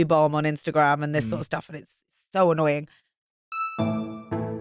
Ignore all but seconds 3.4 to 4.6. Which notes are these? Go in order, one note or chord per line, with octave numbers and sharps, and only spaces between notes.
E6
A2 E3 A3 D6
A2 E3 A3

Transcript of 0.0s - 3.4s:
bomb on Instagram and this Mm. sort of stuff, and it's so annoying.